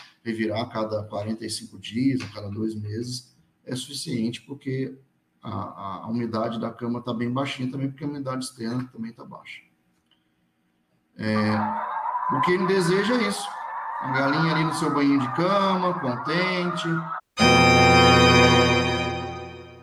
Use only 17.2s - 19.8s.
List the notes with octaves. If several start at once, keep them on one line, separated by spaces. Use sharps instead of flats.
F2 B2 G5 D#6